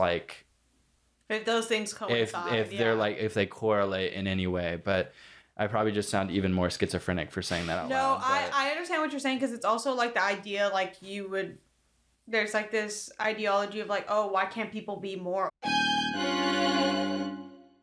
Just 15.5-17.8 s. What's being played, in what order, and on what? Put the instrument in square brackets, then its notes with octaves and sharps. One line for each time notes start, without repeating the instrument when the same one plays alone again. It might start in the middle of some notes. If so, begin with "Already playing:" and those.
[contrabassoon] D#1 [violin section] G#5 G6
[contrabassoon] G2 [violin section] C#4 F4 F#6